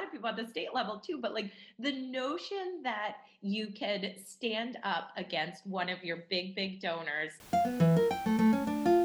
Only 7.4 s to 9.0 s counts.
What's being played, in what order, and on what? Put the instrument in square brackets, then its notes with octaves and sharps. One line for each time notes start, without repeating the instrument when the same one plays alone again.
[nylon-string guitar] F5
B3
E3
A#4
G5
A3
A3
C#4
D4
F4